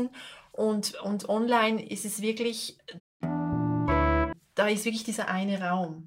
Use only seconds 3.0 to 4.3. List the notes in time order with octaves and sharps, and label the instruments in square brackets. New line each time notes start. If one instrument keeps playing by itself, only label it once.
[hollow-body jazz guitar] E2 [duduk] D4
[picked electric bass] A#2
[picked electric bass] D2 [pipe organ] E4 [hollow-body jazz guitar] B4 C#5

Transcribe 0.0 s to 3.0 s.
Ja. Und, und online ist es wirklich,